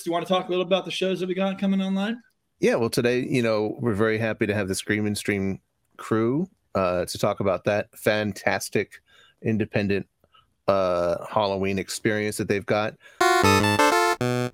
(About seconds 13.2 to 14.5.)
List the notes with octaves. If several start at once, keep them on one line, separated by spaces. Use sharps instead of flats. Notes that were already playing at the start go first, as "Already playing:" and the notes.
F4 F#4
G2 A4 D#6
G#2 A5
D4 A4 C5
F4 A4
B2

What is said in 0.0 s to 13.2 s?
Do you want to talk a little about the shows that we got coming online? Yeah, well, today, you know, we're very happy to have the Scream and Stream crew uh, to talk about that fantastic independent uh, Halloween experience that they've got.